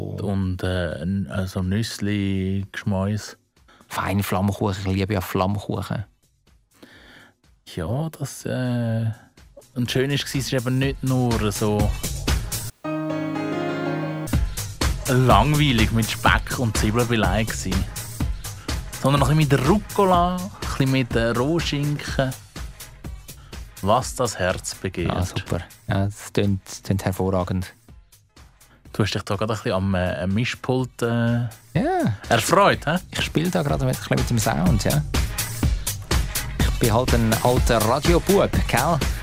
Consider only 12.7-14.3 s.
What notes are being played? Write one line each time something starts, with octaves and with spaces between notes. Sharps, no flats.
D#3 D#4 D#5
G#2 C#4 C#5
G#2 G#3 G#4
F3 F4
D#3
F3 F4
D#3 C#4
C#4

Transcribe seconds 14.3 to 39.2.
langweilig mit Speck und Zwiebelbelag, gewesen, sondern noch ein bisschen mit Rucola, ein bisschen mit äh, Rohschinken. Was das Herz begehrt. Ah, super. Ja, das klingt, das klingt hervorragend. Du hast dich da gerade ein bisschen am äh, Mischpult äh, Ja, erfreut, hä? ich spiele da gerade mit, ein bisschen mit dem Sound, ja. Ich bin halt ein alter Radiobub, gell?